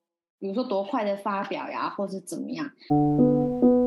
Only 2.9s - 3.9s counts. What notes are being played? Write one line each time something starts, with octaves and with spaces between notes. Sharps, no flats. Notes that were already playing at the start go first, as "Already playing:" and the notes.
Already playing: D3
B3
B3